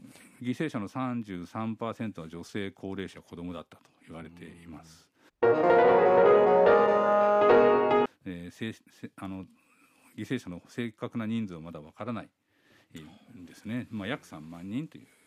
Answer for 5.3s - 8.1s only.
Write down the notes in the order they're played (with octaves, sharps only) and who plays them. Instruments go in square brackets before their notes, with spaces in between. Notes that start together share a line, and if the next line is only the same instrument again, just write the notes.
[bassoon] A#2 [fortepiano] F#4 A#4
[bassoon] D#3
F3
[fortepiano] A#4
B4
[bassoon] F#3 [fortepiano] F#4 A#4
[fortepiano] G#4 B4
[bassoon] F#3
[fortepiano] A#4
[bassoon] G#3 [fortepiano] G#4 B4
[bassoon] F#3
[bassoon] G#3 [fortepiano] A#4 D5
[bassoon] G#3
[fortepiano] G#4
F#4 A#4
G#4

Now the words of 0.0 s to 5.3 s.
犠牲者の33%は女性、高齢者、子どもだったと言われています。